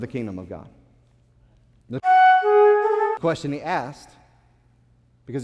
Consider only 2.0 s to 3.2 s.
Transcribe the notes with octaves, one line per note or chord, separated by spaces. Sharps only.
F#5
G#4
A4
G#4
A4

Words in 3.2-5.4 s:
question he asked, because